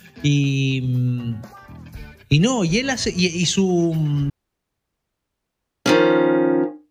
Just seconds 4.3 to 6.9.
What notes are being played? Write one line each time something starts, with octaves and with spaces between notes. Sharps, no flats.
D#3 F3 C#4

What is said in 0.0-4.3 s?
Y. Y no, y él hace. Y, y su.